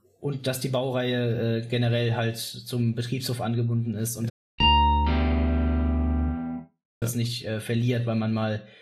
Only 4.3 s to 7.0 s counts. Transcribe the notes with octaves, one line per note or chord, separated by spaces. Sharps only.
D2 A#5
E2 G3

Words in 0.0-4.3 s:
und dass die Baureihe äh, generell halt zum Betriebshof angebunden ist und Ja.